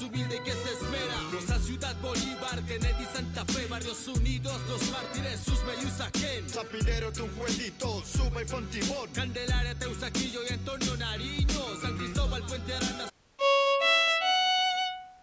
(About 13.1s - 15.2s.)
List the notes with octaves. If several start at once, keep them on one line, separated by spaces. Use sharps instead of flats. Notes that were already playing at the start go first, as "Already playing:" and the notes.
C#5
E5
F#5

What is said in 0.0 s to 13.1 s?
humilde y que se esmera. Rosa Ciudad Bolívar, Kennedy, Santa Fe, Barrios Unidos, los mártires, Susme y Usaquén. Zapinero, Tunjuelito, Suma y Fontibón. Candelaria, Teusaquillo y Antonio Nariño. San Cristóbal, Puente Arana,